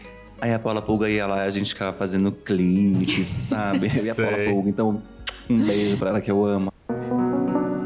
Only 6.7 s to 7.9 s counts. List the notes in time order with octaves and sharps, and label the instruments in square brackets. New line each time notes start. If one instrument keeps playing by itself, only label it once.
[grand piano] B2 [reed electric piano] A#3
[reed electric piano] B3
[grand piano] F#3
[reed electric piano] C#4
[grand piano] F#3
[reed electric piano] D4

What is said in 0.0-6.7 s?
Aí a Paula Pulga ia lá e a gente ficava fazendo clipes, sabe? Eu e a Paula. Pulga. Então, um beijo pra ela que eu amo.